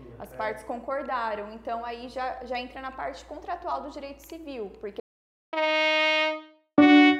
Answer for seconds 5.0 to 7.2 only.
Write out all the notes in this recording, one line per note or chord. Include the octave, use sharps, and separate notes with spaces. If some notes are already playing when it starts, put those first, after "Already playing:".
D#4
D4 F#4